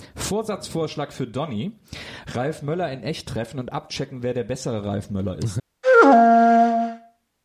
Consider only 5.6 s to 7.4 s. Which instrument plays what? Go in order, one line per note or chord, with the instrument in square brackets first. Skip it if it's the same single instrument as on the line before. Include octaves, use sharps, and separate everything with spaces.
[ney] C5
A#4
C#4
A#3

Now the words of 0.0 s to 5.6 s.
Vorsatzvorschlag für Donny. Ralf Möller in echt treffen und abchecken, wer der bessere Ralf Möller ist.